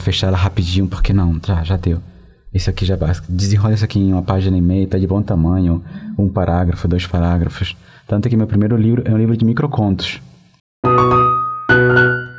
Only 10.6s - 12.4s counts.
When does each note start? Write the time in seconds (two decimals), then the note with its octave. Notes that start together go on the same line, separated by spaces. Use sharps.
10.84 B2 D#6
10.98 C#6
11.11 D#6
11.69 B2 F#6
11.90 F6
11.96 F#6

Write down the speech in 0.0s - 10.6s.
fechar ela rapidinho, porque não, já, já deu. Esse aqui já basta. Desenrola isso aqui em uma página e meia, tá de bom tamanho, um parágrafo, dois parágrafos. Tanto que meu primeiro livro é um livro de microcontos.